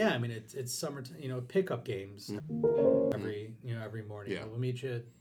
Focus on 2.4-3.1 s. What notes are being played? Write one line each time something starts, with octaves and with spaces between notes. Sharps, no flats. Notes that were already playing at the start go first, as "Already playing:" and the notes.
Already playing: D#3
A#3
A#3 A#4
C#4 C#5
C5
C#4